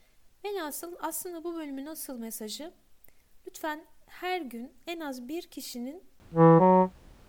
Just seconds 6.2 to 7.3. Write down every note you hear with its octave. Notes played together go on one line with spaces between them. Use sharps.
E3
F#3